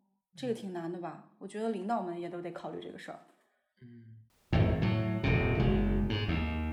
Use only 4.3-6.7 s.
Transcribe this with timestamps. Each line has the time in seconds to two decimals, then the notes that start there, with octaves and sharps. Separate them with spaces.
4.53 G#1 F2 A2
4.81 A2 F#3
5.23 D#1 F#2 C3
5.59 F#1 B2 G#3
6.09 G#2
6.28 D#2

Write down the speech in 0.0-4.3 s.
这个挺难的吧？我觉得领导们也都得考虑这个事儿。嗯。